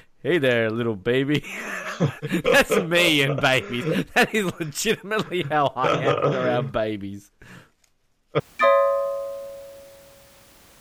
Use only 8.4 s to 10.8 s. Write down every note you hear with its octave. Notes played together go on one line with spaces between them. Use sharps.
C#5 E5 C6 D#6 A6 D7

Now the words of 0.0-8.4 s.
"Hey there, little baby." That's me and babies. That is legitimately how I am around babies.